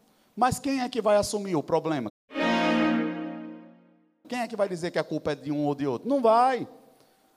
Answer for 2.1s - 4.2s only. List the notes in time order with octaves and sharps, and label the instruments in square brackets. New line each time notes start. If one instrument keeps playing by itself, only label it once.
[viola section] F3 A#3 C#4 D#4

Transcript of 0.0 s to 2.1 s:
Mas quem é que vai assumir o problema?